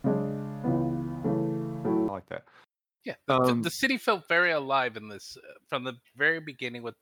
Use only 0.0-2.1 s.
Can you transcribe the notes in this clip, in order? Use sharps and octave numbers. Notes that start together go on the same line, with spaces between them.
C#3 G#3 D4
C#2 C#3 E3 B3
C#3 E3 A3
A2 F#3 A3 E4